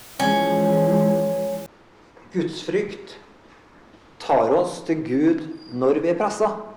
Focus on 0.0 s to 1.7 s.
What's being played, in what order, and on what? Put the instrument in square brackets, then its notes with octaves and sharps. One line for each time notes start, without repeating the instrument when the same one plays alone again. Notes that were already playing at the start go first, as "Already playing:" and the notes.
[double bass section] E3 F3 G#3 [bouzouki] C#4